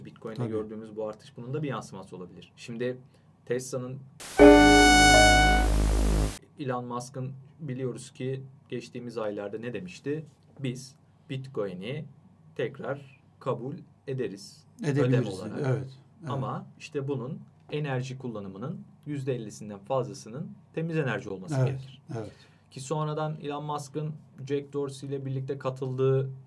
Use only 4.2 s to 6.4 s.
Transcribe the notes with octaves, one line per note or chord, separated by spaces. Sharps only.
G#1 D4 G#4 D5 F#5 A5
D#5